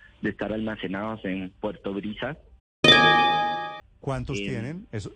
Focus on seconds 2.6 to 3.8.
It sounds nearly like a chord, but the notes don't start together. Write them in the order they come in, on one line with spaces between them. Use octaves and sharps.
D#5 D6 G#5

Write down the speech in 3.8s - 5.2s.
¿Cuántos tienen?